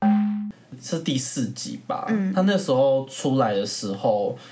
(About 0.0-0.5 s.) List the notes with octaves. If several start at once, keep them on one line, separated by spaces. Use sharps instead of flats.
G#3